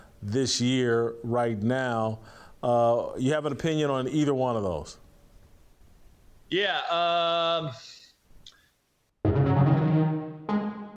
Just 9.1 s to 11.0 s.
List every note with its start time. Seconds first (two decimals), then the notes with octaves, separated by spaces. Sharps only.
9.25 G#2
9.35 C#3
9.46 F#3
9.56 C#3
9.66 D#3
9.73 F#3
9.81 D#3
10.49 G#3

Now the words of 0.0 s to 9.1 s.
this year, right now. You have an opinion on either one of those? Yeah. Um,